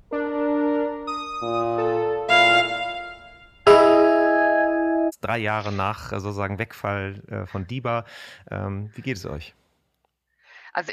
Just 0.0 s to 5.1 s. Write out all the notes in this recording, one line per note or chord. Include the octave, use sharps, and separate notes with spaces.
D4 A#4
D#6
A#2
A4
A#2 E4 F5
E4 G#4 D#5 E5 G#5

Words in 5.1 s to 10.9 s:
drei Jahren nach äh, sozusagen Wegfall äh, von DIBA. Ähm, wie geht es euch? Also